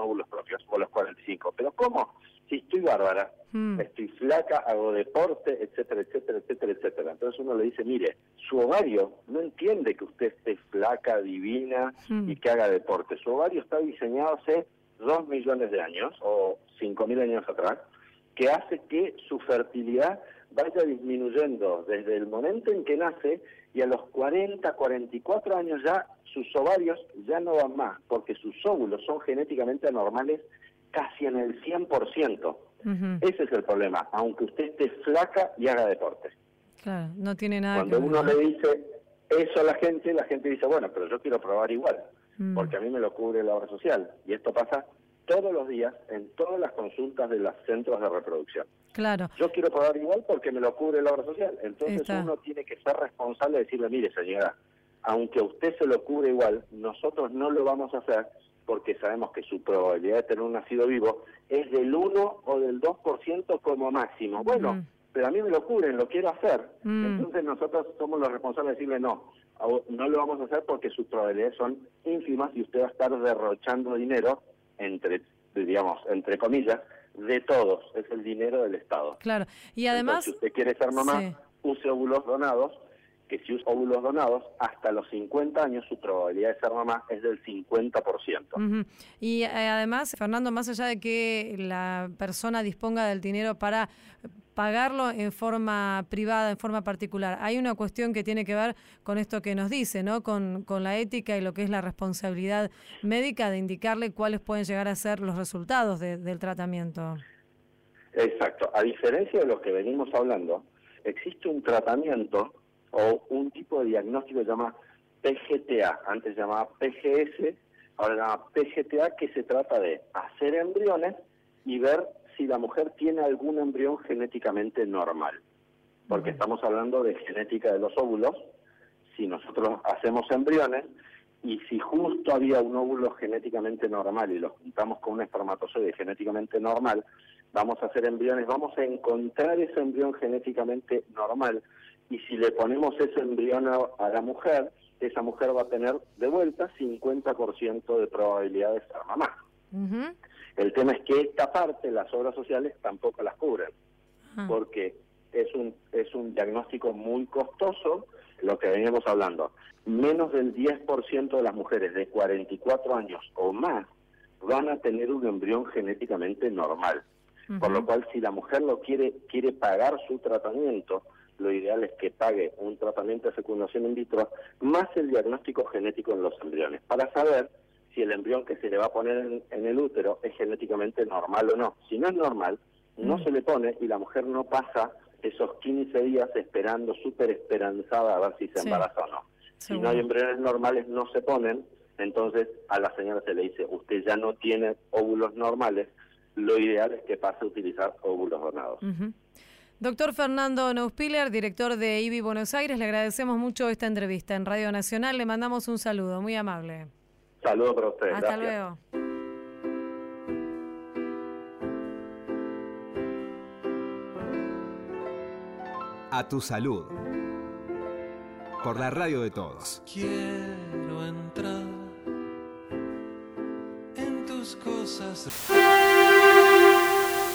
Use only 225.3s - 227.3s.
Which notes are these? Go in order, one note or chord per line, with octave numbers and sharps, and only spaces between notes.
F4 G4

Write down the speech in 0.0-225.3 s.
óvulos propios, o a los 45. Pero ¿cómo? Si estoy bárbara, hmm. estoy flaca, hago deporte, etcétera, etcétera, etcétera, etcétera. Entonces uno le dice, mire, su ovario no entiende que usted esté flaca, divina hmm. y que haga deporte. Su ovario está diseñado hace dos millones de años o cinco mil años atrás, que hace que su fertilidad vaya disminuyendo desde el momento en que nace y a los 40, 44 años ya sus ovarios ya no van más, porque sus óvulos son genéticamente anormales casi en el 100%. Ese es el problema, aunque usted esté flaca y haga deporte. Claro, no tiene nada Cuando uno le dice eso a la gente, la gente dice, bueno, pero yo quiero probar igual, mm. porque a mí me lo cubre la obra social. Y esto pasa todos los días en todas las consultas de los centros de reproducción. Claro. Yo quiero pagar igual porque me lo cubre la obra social. Entonces uno tiene que ser responsable de decirle, mire señora, aunque a usted se lo cubre igual, nosotros no lo vamos a hacer porque sabemos que su probabilidad de tener un nacido vivo es del 1 o del 2% como máximo. Bueno, mm. pero a mí me lo cubren, lo quiero hacer. Mm. Entonces nosotros somos los responsables de decirle no, no lo vamos a hacer porque sus probabilidades son ínfimas y usted va a estar derrochando dinero entre, digamos, entre comillas, de todos, es el dinero del Estado. Claro, y además... si usted quiere ser mamá, use óvulos donados, que si usa óvulos donados, hasta los 50 años su probabilidad de ser mamá es del 50%. Y eh, además, Fernando, más allá de que la persona disponga del dinero para pagarlo en forma privada, en forma particular. Hay una cuestión que tiene que ver con esto que nos dice, ¿no? Con, con la ética y lo que es la responsabilidad médica de indicarle cuáles pueden llegar a ser los resultados del tratamiento. Exacto. A diferencia de lo que venimos hablando, existe un tratamiento o un tipo de diagnóstico que se llama PGTA, antes llamaba PGS, ahora se PGTA, que se trata de hacer embriones y ver si la mujer tiene algún embrión genéticamente normal, porque estamos hablando de genética de los óvulos, si nosotros hacemos embriones y si justo había un óvulo genéticamente normal y lo juntamos con un espermatozoide genéticamente normal, vamos a hacer embriones, vamos a encontrar ese embrión genéticamente normal y si le ponemos ese embrión a, la mujer, esa mujer va a tener de vuelta 50% de probabilidad de ser mamá. El tema es que esta parte, las obras sociales, tampoco las cubren, ah. porque es un, es un diagnóstico muy costoso, lo que veníamos hablando. Menos del 10% de las mujeres de 44 años o más van a tener un embrión genéticamente normal. Por lo cual, si la mujer lo quiere, quiere pagar su tratamiento, lo ideal es que pague un tratamiento de fecundación in vitro más el diagnóstico genético en los embriones, para saber si el embrión que se le va a poner en, el útero es genéticamente normal o no. Si no es normal, no se le pone y la mujer no pasa esos 15 días esperando, súper esperanzada a ver si se embaraza o no. Si no hay embriones normales, no se ponen, entonces a la señora se le dice, usted ya no tiene óvulos normales, lo ideal es que pase a utilizar óvulos donados. Doctor Fernando Neuspiller, director de IBI Buenos Aires, le agradecemos mucho esta entrevista en Radio Nacional, le mandamos un saludo, muy amable. Saludos para ustedes. Hasta luego. A tu salud. Por la radio de todos. Quiero entrar en tus cosas,